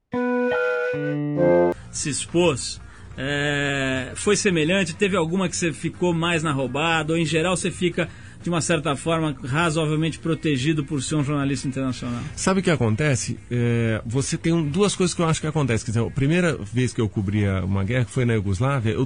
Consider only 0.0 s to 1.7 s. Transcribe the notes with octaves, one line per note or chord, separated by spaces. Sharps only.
B3 B4
D#5 G#5 F6
D3
F2 F3 C5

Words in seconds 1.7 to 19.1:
se expôs é, foi semelhante? Teve alguma que você ficou mais na roubada? Ou em geral você fica, de uma certa forma, razoavelmente protegido por ser um jornalista internacional? Sabe o que acontece? É, você tem duas coisas que eu acho que acontece. Quer dizer, a primeira vez que eu cobria uma guerra, que foi na Iugoslávia, eu